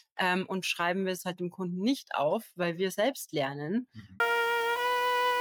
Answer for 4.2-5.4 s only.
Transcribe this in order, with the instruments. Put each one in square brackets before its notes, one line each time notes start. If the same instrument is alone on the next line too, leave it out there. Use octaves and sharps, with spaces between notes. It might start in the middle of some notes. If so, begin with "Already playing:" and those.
Already playing: [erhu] A#4 [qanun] F5
[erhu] B4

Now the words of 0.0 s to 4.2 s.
Ähm, und schreiben wir es halt dem Kunden nicht auf, weil wir selbst lernen. Mhm.